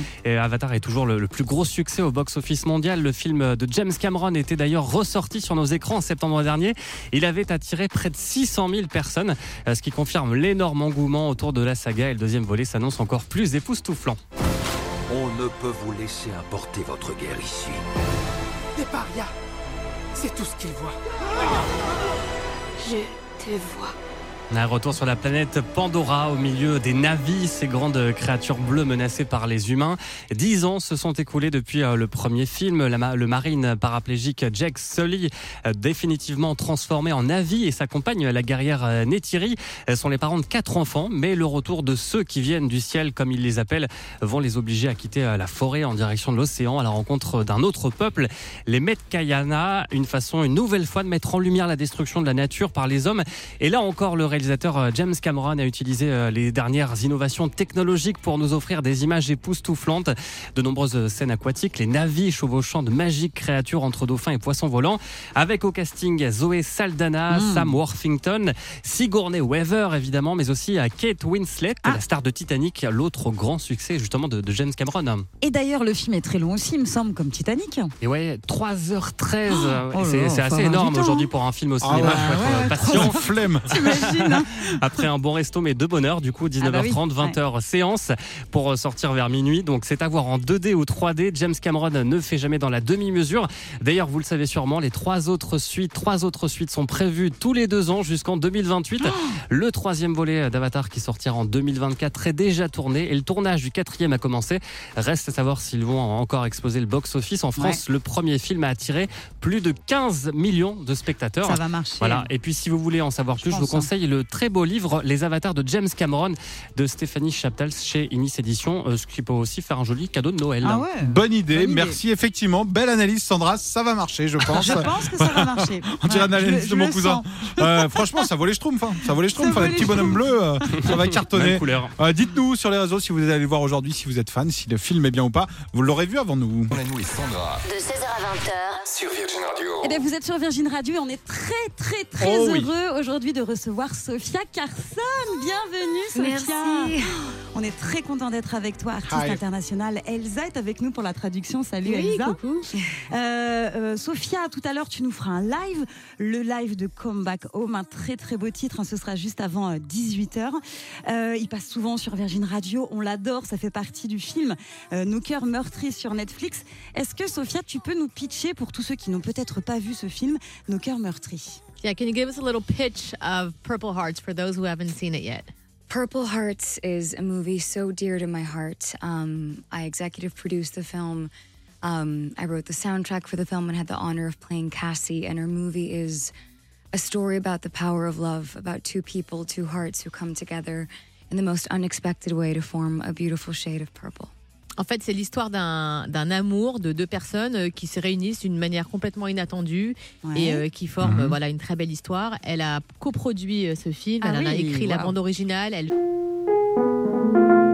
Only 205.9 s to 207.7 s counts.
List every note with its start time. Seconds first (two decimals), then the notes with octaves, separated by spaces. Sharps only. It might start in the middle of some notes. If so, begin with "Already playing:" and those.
Already playing: F4
206.47 G#4
206.77 B3
207.05 G#3
207.13 B3
207.20 A3
207.35 F4
207.49 F4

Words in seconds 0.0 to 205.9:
Et Avatar est toujours le, le plus gros succès au box-office mondial. Le film de James Cameron était d'ailleurs ressorti sur nos écrans en septembre dernier. Il avait attiré près de 600 000 personnes, euh, ce qui confirme l'énorme engouement autour de la saga. Et le deuxième volet s'annonce encore plus époustouflant. On ne peut vous laisser importer votre guerre ici. Des parias C'est tout ce qu'il voit. Je te vois. Un retour sur la planète Pandora au milieu des navis, ces grandes créatures bleues menacées par les humains. Dix ans se sont écoulés depuis euh, le premier film. Le marine paraplégique Jack Sully, euh, définitivement transformé en navi, et sa compagne, la guerrière euh, Neytiri, euh, sont les parents de quatre enfants. Mais le retour de ceux qui viennent du ciel, comme ils les appellent, vont les obliger à quitter la forêt en direction de l'océan à la rencontre d'un autre peuple, les Metkayana. Une façon, une nouvelle fois, de mettre en lumière la destruction de la nature par les hommes. Et là encore, le réalisateur euh, James Cameron a utilisé euh, les dernières innovations technologiques pour nous offrir des images époustouflantes, de nombreuses scènes aquatiques, les navis chevauchant de magiques créatures entre dauphins et poissons volants, avec au casting Zoé Saldana, Sam Worthington, Sigourney Weaver évidemment, mais aussi euh, Kate Winslet, la star de Titanic, l'autre grand succès justement de, de James Cameron. Et d'ailleurs, le film est très long aussi, il me semble, comme Titanic. Et ouais, 3h13, Oh là c'est assez énorme aujourd'hui pour un film au Ah cinéma, ouais, faut être ouais, patient. Flemme. T'imagines hein Après un bon resto, mais de bonne heure, du coup, 19h30, Ah bah oui, 20h séance pour euh, sortir vers minuit. Donc c'est à voir en 2D ou 3D. James Cameron ne fait jamais dans la demi-mesure. D'ailleurs, vous le savez sûrement, les trois autres suites, trois autres suites sont prévues tous les deux ans jusqu'en 2028. Le troisième volet d'Avatar qui sortira en 2024 est déjà tourné et le tournage du quatrième a commencé. Reste à savoir s'ils vont encore exposer le box-office. En France, le premier film a attiré plus de 15 millions de spectateurs. Ça va marcher. Voilà. Et puis, si vous voulez en savoir plus, je, vous pense, hein. Le très beau livre Les Avatars de James Cameron de Stéphanie Chaptals chez Inis Éditions, euh, ce qui peut aussi faire un joli cadeau de Noël. Ah ouais Bonne idée, Bonne idée. merci effectivement. Belle analyse Sandra, ça va marcher je pense. Je pense que ça va marcher. On dirait Ouais, une je analyse le- de je mon cousin. Euh, franchement, ça vaut les schtroumpfs. hein. Ça vaut les schtroumpfs. Les petits bonhommes bleus, euh, ça va cartonner. Euh, Dites-nous sur les réseaux si vous allez le voir aujourd'hui, si vous êtes fan, si le film est bien ou pas. Vous l'aurez vu avant nous. Manu et Sandra De 16h à 20h, sur Virgin Radio. Eh bien, vous êtes sur Virgin Radio et on est très, très, très Oh oui. heureux aujourd'hui de recevoir Sophia Carson. Bienvenue, Sophia. merci. On est très content d'être avec toi, artiste Hi. internationale. Elsa est avec nous pour la traduction. Salut, Oui, Elsa. coucou. Euh, euh, Sophia, tout à l'heure, tu nous feras un live, le live de Come Back Home, un très très beau titre. hein, ce sera juste avant 18h. il passe souvent sur Virgin Radio. On l'adore, ça fait partie du film euh, Nos cœurs meurtris sur Netflix. Est-ce que Sophia, tu peux nous pitcher pour tous ceux qui n'ont peut-être pas vu ce film, Nos cœurs meurtris Yeah, can you give us a little pitch of Purple Hearts for those who haven't seen it yet? Purple Hearts is a movie so dear to my heart. Um, I executive produced the film. Um, I wrote the soundtrack for the film and had the honor of playing Cassie. And her movie is a story about the power of love, about two people, two hearts who come together in the most unexpected way to form a beautiful shade of purple. En fait, c'est l'histoire d'un d'un amour de deux personnes euh, qui se réunissent d'une manière complètement inattendue Ouais. et euh, qui forment euh, voilà une très belle histoire. Elle a coproduit euh, ce film, Ah elle en a écrit la bande originale, elle